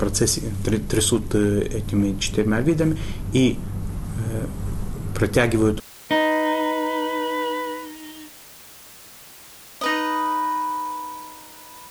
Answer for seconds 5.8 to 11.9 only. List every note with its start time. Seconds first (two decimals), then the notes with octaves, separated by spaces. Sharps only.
6.11 D#4 B4
9.81 D#4 B4 D#5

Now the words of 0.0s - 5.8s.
процессе трясут э, этими четырьмя видами и протягивают